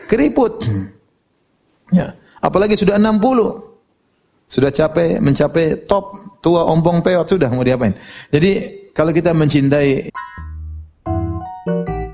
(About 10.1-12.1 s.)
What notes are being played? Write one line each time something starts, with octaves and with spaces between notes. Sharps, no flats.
B5 C6 E6 F#6 G#6 A#6
D#2
E2 G2 E4 E5 F#5 C6
F#5 A#5
F3 F#4 A#4 D5 C#6 F#6
A1 D#3 G4 F#5 D6 B6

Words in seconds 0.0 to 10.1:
keriput. Ya. Apalagi sudah 60. Sudah capek mencapai top tua ompong peot sudah mau diapain. Jadi kalau kita mencintai